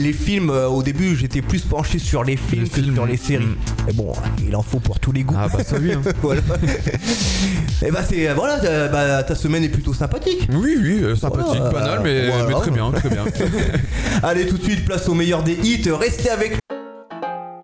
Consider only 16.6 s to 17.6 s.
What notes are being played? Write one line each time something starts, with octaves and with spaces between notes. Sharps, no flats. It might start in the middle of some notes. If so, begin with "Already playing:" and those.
A3 C#4 A#4 C#5
E3 F3 A3 E4
F3 G#4 C5 G5 G#5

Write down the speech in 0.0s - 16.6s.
les films, euh, au début, j'étais plus penché sur les films Les que films, sur les séries. mhm. Mais bon, il en faut pour tous les goûts. Ah bah ça oui. hein. voilà. Et bah, c'est. Voilà, ta- bah, ta semaine est plutôt sympathique. Oui, oui, euh, sympathique, Voilà, banal, mais, voilà. mais très bien, très bien. Allez, tout de suite, place au meilleur des hits. Restez avec